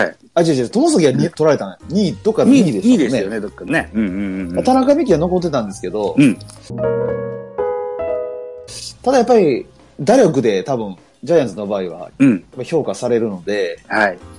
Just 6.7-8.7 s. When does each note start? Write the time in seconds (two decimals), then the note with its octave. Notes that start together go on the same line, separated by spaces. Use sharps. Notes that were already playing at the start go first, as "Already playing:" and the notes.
Already playing: B2 G3 A#3
6.78 D#5
6.83 A#4 C#5
7.01 B4
7.08 A#4 C#5
7.58 G#4 B4
7.99 E5
8.08 B4 D#5